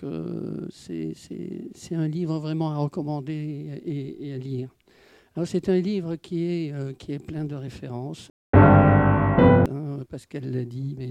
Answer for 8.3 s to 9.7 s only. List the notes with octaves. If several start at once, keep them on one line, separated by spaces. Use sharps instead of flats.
G#1 G2 D3 G3
G1 F2 C3 B4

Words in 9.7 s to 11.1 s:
hein, qu'elle l'a dit, mais